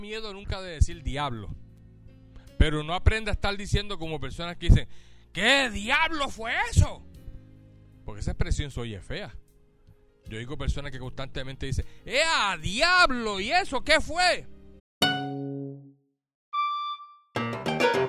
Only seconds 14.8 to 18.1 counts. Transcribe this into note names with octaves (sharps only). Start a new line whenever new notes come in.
C#3 F#5
D6
A#2
C2
D#2 G5
A#4 B4 C#5 D5
C2 F2 C3